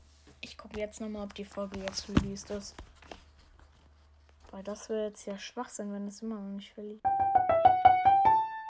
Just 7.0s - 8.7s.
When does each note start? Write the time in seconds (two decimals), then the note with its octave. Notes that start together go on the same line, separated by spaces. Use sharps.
7.05 G5
7.20 G5
7.35 F#5
7.49 E5
7.65 F#5
7.85 F#5
8.05 G5
8.25 A5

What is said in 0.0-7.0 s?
ich gucke jetzt nochmal, ob die Folge jetzt released ist. Weil das wäre jetzt ja Schwachsinn, wenn es immer noch nicht